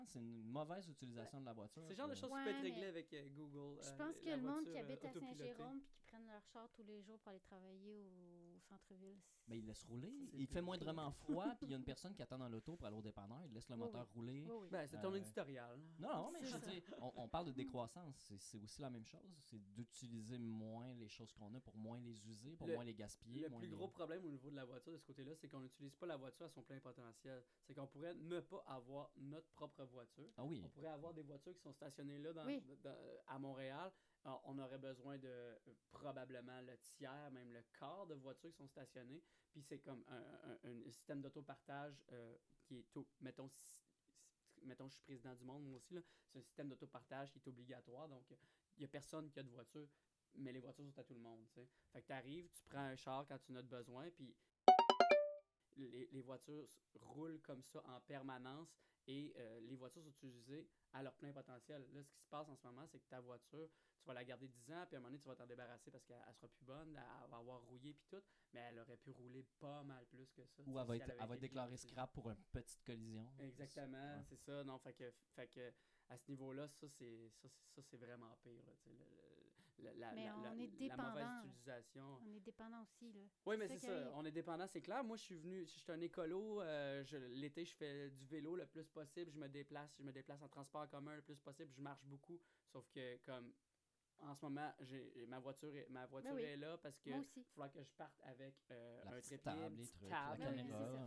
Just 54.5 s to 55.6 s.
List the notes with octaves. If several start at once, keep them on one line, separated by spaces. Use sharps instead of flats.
F#5
A#5
B5
F5
D5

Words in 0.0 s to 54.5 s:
C'est une mauvaise utilisation de la voiture. C'est le genre de Euh, choses Ouais, qui peut être réglé avec euh, Google. Je euh, pense que la le monde qui euh, habite à autopilotée. Saint-Jérôme puis qui prennent leur char tous les jours pour aller travailler au, au centre-ville. Mais il laisse rouler. Ça, Il fait moindrement froid. Puis il y a une personne qui attend dans l'auto pour aller au dépanneur. Il laisse le Oui, moteur oui. rouler. Oui. Ben, c'est ton Euh, éditorial. Non, non, mais je dire, on, on parle de décroissance. C'est, c'est aussi la même chose. C'est d'utiliser moins les choses qu'on a pour moins les user, pour Le- moins les gaspiller. Le moins plus les- gros problème au niveau de la voiture de ce côté-là, c'est qu'on n'utilise pas la voiture à son plein potentiel. C'est qu'on pourrait ne pas avoir notre propre voiture. Ah oui. On pourrait avoir des voitures qui sont stationnées là dans- Oui. dans- à Montréal. Alors, on aurait besoin de euh, probablement le tiers, même le quart de voitures qui sont stationnées. Puis c'est comme un, un- un système d'autopartage euh, qui est, au- mettons, si- mettons, je suis président du monde, moi aussi, là. c'est un système d'autopartage qui est obligatoire. Donc, il n'y a personne qui a de voiture, mais les voitures sont à tout le monde. tu sais. Fait que tu arrives, tu prends un char quand tu en as besoin, puis